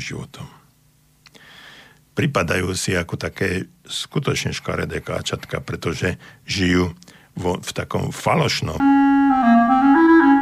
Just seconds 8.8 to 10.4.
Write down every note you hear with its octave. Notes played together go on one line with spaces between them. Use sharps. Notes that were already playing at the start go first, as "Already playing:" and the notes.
Already playing: C#4
C4
A#3
A#3
C4
C#4
E4
E4
C#4